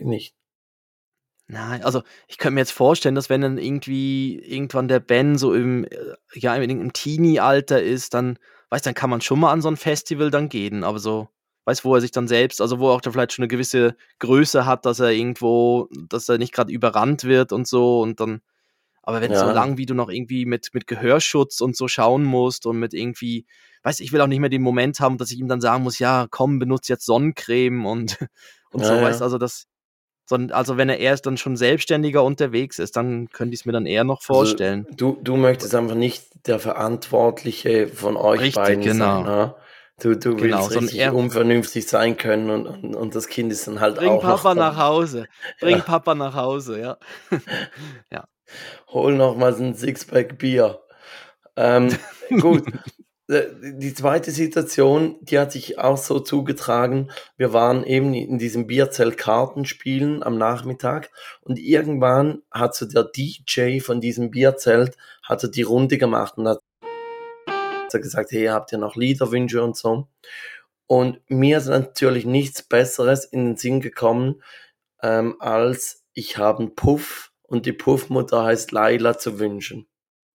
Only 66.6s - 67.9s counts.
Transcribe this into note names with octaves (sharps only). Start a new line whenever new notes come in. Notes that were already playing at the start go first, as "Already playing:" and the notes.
A#4
G4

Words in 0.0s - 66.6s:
nicht. Nein, also ich könnte mir jetzt vorstellen, dass wenn dann irgendwie irgendwann der Ben so im, äh, ja, im, Teenie-Alter ist, dann, weißt dann kann man schon mal an so ein Festival dann gehen, aber so, weißt wo er sich dann selbst, also wo er auch da vielleicht schon eine gewisse Größe hat, dass er irgendwo, dass er nicht gerade überrannt wird und so und dann, aber wenn ja. so lang wie du noch irgendwie mit, mit Gehörschutz und so schauen musst und mit irgendwie, weißt ich will auch nicht mehr den Moment haben, dass ich ihm dann sagen muss, ja, komm, benutze jetzt Sonnencreme und, und ja, so, ja. weißt also das, also wenn er erst dann schon selbstständiger unterwegs ist, dann könnte ich es mir dann eher noch also vorstellen. Also, du, du möchtest einfach nicht der Verantwortliche von euch Richtig, beiden genau. sein. Ne? Du, du genau, willst richtig so unvernünftig sein können und, und, und, das Kind ist dann halt Bring auch. Bring Papa nach Hause. Bring ja. Papa nach Hause, ja. ja. Hol noch mal ein Sixpack Bier. Ähm, gut, äh, die zweite Situation, die hat sich auch so zugetragen. Wir waren eben in diesem Bierzelt Kartenspielen am Nachmittag und irgendwann hat so der DJ von diesem Bierzelt hatte die Runde gemacht und hat